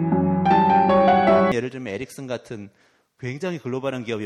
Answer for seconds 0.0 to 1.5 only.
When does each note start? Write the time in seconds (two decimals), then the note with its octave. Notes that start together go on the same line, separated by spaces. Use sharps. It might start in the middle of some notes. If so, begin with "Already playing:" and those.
Already playing: F#2 E3
0.12 F#2
0.46 G5
0.51 G3 A5
0.70 G5
0.88 G3 C#5
1.08 F#5
1.27 G3 E5